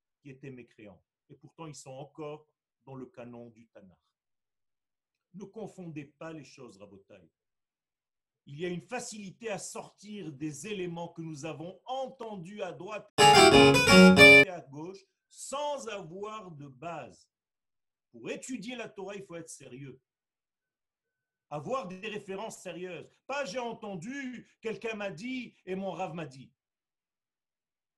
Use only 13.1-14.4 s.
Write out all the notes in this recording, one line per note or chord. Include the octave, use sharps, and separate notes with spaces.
D3 G#4 A#5
E4 F#4 G4 F5
A#2 C#3
B4
F#3 C#4 A#4
C#3 D5 D6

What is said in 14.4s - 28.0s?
et à gauche sans avoir de base. Pour étudier la Torah, il faut être sérieux. Avoir des références sérieuses. Pas j'ai entendu, quelqu'un m'a dit et mon rave m'a dit.